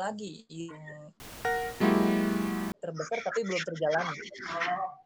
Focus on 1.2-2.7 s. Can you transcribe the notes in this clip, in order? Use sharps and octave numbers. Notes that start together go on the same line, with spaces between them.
A#4 F#5 A#6
F#3 G#3 A#3 E4 F#4 G4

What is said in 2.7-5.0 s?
terbesar tapi belum terjalan